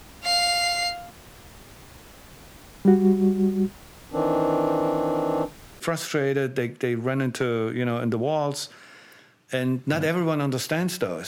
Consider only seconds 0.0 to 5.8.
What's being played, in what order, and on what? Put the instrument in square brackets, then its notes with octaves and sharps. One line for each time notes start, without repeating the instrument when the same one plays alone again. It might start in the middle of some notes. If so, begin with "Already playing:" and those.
[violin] F5 C7
[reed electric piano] G3 F#4
[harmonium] D#3 E3 C4 D4